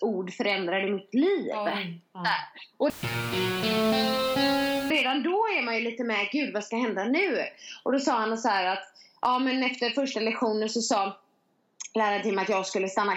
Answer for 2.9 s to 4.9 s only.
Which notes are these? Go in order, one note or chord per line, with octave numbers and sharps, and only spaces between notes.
A#2
F#3
A3
C4
C#4